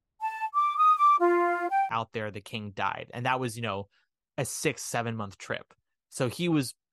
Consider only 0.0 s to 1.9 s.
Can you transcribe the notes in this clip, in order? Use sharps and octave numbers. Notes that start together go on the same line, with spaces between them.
A5
D6
D#6
D6
F4
G5